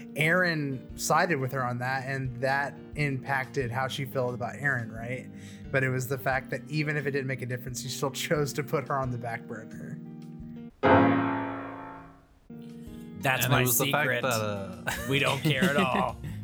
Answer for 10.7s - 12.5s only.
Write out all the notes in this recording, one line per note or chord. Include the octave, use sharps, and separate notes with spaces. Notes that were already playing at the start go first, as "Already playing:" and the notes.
A1 G2 A#2 C4 G#4